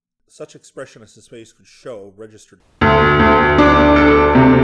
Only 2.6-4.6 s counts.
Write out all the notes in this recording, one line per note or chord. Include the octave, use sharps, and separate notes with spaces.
D2
D2
D4
A4
C3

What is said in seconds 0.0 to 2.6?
such expression as his face could show registered